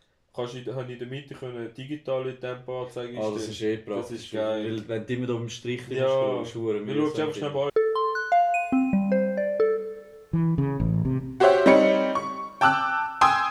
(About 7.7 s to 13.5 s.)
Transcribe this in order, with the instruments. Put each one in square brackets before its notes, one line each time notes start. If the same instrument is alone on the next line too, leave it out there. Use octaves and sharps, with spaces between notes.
[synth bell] A4
C6
F#6
F5
D#7
C4
G3
C5
D5
A4
[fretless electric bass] E3
C#3
A1
C3
[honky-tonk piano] F#4 G4 C5 C#5 E5 F#5
G3 C4 D#4 C#5 C#7
C#6
G5 A5 D6 E6 F#6
G5 G#5 C6 D#6 E6 G#6